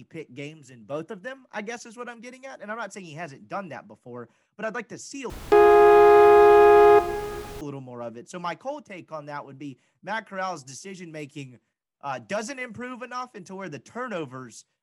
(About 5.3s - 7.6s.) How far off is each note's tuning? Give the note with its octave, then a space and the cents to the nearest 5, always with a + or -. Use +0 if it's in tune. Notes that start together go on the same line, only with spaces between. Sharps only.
F4 +0 G#4 -5